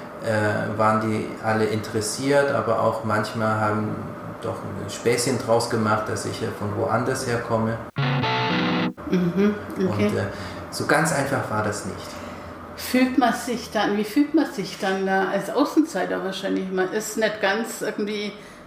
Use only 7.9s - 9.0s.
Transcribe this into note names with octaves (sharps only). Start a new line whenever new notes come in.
C#3 B3
B2 A4 C#5 F5
F3 G3 B3 D#4